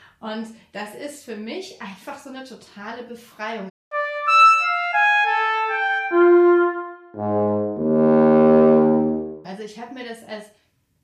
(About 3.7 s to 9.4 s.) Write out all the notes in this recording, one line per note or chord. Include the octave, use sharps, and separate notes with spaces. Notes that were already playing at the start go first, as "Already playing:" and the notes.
D5
E6
F5
G#5
A4
G5
F4
G#2
D#2